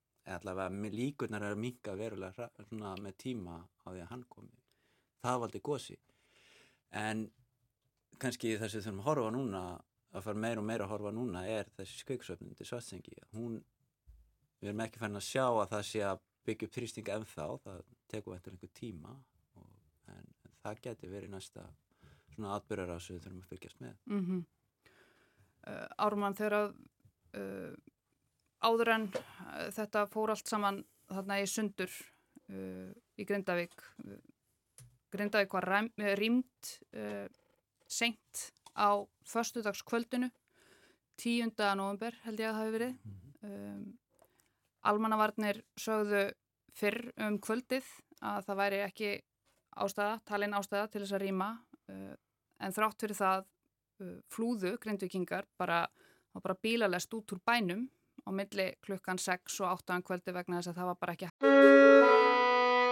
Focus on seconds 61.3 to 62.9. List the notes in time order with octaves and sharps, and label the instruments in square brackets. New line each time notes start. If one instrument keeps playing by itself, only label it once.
[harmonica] C#4 [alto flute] A4
[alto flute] G#4
A4
[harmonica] B3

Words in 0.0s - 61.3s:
allavega með líkurnar er að minka verulega svona með tíma á því að hann komi það valdi gósi en kannski það sem við þurfum að horfa núna að fara meira og meira að horfa núna er þessi skveiksöfnun til svartsengi hún, við erum ekki fann að sjá að það sé að byggja upp þrýsting ennþá, það tekur eftir einhver tíma og, en, en það geti verið næsta svona atbyrjar sem við þurfum að fylgjast með -hmm. uh, Ármann þegar að uh, áður en uh, þetta fór allt saman þarna í sundur í Grindavík Grindavík var rýmt seint á föstudagskvöldinu 10. november held ég að það hafi verið um, Almannavarnir sögðu fyrr um kvöldið að það væri ekki ástæða, talin ástæða til þess að rýma uh, en þrátt fyrir það uh, flúðu grindvikingar bara, bara bílalest út úr bænum á milli klukkan 6 og 8 an kvöldi vegna þess að það var bara ekki